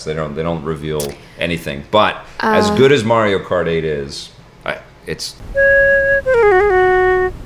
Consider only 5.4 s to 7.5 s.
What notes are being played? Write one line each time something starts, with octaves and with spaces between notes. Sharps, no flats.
C#5
C5
A#4
G#4
F#4
G#4
F#4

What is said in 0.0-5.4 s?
They don't they don't reveal anything. But as Uh. good as Mario Kart 8 is, I, it's